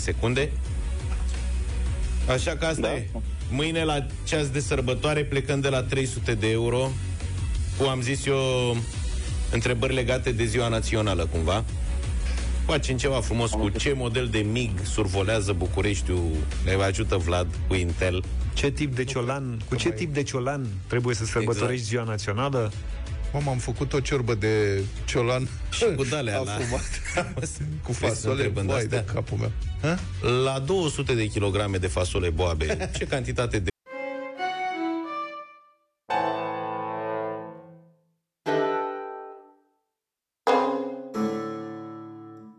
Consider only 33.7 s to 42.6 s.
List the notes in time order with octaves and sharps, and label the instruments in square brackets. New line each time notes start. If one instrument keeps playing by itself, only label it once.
[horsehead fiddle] C#4 C5
F#4 F#5
E4
D5
[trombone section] A2 [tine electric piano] E3 C5 [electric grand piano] F#5 G#5 A5
[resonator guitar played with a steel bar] D4 G4 A4 B4 D#5 E5
[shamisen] C#3 C4 B4
[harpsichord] A2 D3 A3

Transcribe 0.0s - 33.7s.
secunde. Așa că asta da. e. Mâine la ceas de sărbătoare plecăm de la 300 de euro cu, am zis eu, întrebări legate de ziua națională, cumva. Facem ceva frumos cu ce model de MIG survolează Bucureștiul, ne ajută Vlad cu Intel. Ce tip de ciolan, cu ce tip de ciolan trebuie să sărbătorești exact. ziua națională? Mama, am făcut o ciorbă de ciolan Și cu dalea la... cu fasole, vai de capul meu. Ha? La 200 de kilograme de fasole boabe, ce cantitate de